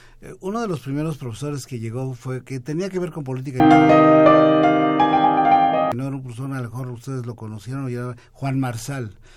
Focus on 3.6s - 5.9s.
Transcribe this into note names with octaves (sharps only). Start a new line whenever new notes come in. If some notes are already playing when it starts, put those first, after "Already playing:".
Already playing: C3 D#3 F5 G5
F5
D#5
D5
F5
G#5
G5
G#5
G5
F5
G5
D#5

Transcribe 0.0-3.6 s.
eh, uno de los primeros profesores que llegó fue que tenía que ver con política